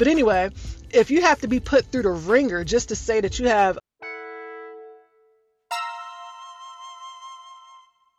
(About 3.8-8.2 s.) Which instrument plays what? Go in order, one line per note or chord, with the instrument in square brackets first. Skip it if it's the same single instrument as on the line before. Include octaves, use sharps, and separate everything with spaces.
[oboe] E4 [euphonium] A4 [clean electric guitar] F#5
[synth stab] F5 A#5 E6 [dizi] C6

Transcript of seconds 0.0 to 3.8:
But anyway, if you have to be put through the ringer just to say that you have